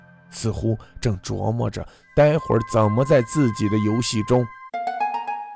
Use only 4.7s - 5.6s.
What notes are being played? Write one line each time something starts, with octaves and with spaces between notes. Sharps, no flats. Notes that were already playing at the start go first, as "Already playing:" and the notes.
F5
F#5
G#5
A#5
G#5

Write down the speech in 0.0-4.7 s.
似乎正琢磨着待会儿怎么在自己的游戏中